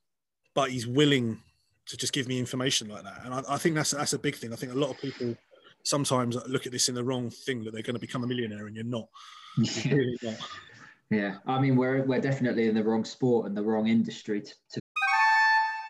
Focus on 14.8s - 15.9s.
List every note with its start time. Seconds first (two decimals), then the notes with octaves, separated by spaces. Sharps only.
14.96 D#6
15.02 G5
15.07 C#6
15.13 A5